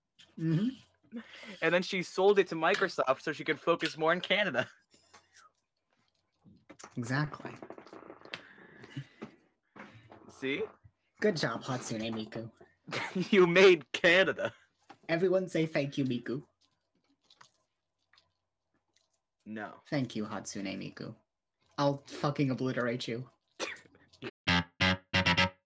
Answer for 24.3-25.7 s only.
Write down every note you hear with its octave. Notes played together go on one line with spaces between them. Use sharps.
F2
F#2
F#2
F2
F#2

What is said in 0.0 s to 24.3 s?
hmm And then she sold it to Microsoft so she could focus more on Canada. Exactly. See? Good job, Hatsune Miku. you made Canada. Everyone say thank you, Miku. No. Thank you, Hatsune Miku. I'll fucking obliterate you. You